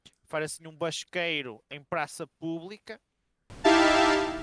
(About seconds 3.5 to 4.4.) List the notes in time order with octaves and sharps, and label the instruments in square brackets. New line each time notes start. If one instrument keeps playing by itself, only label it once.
[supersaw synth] D#4 E4 G4 E5 F5 A5